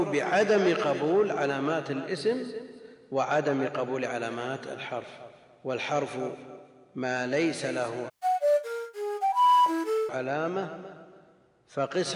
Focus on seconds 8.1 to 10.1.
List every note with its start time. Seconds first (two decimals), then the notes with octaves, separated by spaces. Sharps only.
8.23 F#5
8.41 D5
8.64 A#4
8.95 G#4
9.21 G5
9.34 B5
9.68 E4
9.86 A4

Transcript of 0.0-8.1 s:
بعدم قبول علامات الاسم وعدم قبول علامات الحرف والحرف ما ليس له